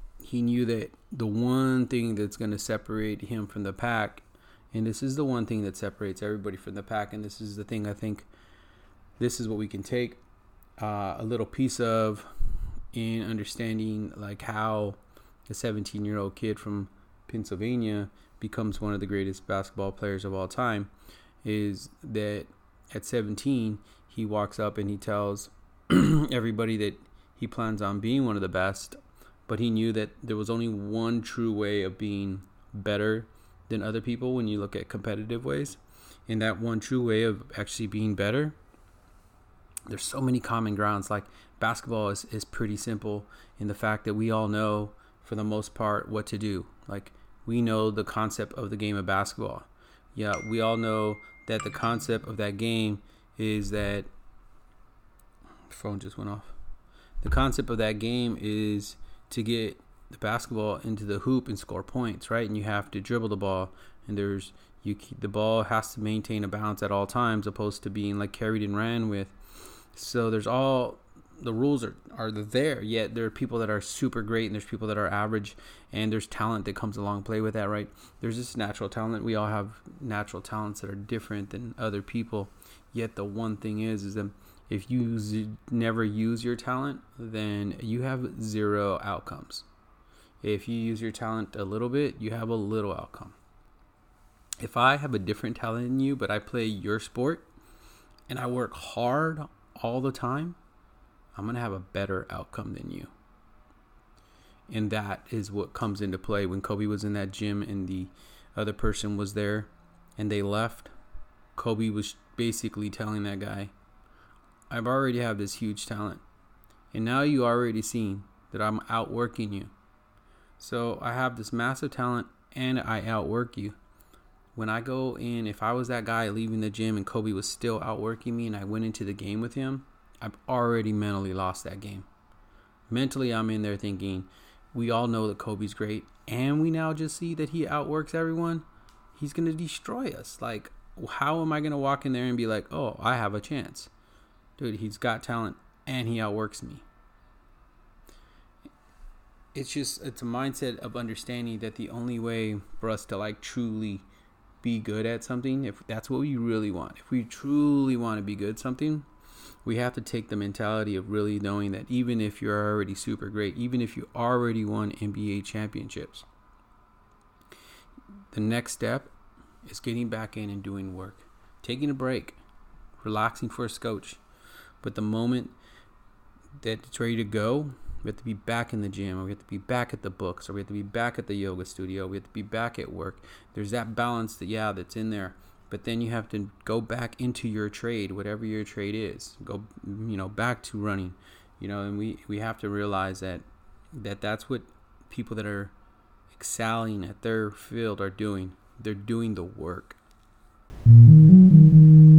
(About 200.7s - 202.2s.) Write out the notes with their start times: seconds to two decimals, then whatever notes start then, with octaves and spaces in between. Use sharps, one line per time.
200.86 A#2
201.07 D#3
201.29 F#3
201.51 D#3
201.72 D#3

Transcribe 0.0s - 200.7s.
he knew that the one thing that's going to separate him from the pack, and this is the one thing that separates everybody from the pack, and this is the thing I think this is what we can take uh, a little piece of in understanding like how a 17 year old kid from Pennsylvania becomes one of the greatest basketball players of all time is that at 17 he walks up and he tells everybody that he plans on being one of the best but he knew that there was only one true way of being better than other people when you look at competitive ways and that one true way of actually being better there's so many common grounds. Like basketball is, is pretty simple in the fact that we all know, for the most part, what to do. Like we know the concept of the game of basketball. Yeah, we all know that the concept of that game is that phone just went off. The concept of that game is to get the basketball into the hoop and score points, right? And you have to dribble the ball, and there's you keep, the ball has to maintain a balance at all times, opposed to being like carried and ran with so there's all the rules are, are there, yet there are people that are super great and there's people that are average and there's talent that comes along play with that, right? There's this natural talent. We all have natural talents that are different than other people. Yet the one thing is is that if you z- never use your talent, then you have zero outcomes. If you use your talent a little bit, you have a little outcome. If I have a different talent than you, but I play your sport and I work hard all the time, I'm going to have a better outcome than you. And that is what comes into play when Kobe was in that gym and the other person was there and they left. Kobe was basically telling that guy, I've already have this huge talent. And now you already seen that I'm outworking you. So I have this massive talent and I outwork you when I go in, if I was that guy leaving the gym and Kobe was still outworking me and I went into the game with him, I've already mentally lost that game. Mentally, I'm in there thinking, we all know that Kobe's great, and we now just see that he outworks everyone. He's going to destroy us. Like, how am I going to walk in there and be like, oh, I have a chance? Dude, he's got talent and he outworks me. It's just, it's a mindset of understanding that the only way for us to like truly be good at something, if that's what we really want, if we truly want to be good at something, we have to take the mentality of really knowing that even if you're already super great, even if you already won NBA championships, the next step is getting back in and doing work, taking a break, relaxing for a scotch. But the moment that it's ready to go, we have to be back in the gym, or we have to be back at the books, or we have to be back at the yoga studio, we have to be back at work. There's that balance that, yeah, that's in there. But then you have to go back into your trade, whatever your trade is. Go, you know, back to running, you know, and we, we have to realize that, that that's what people that are excelling at their field are doing. They're doing the work.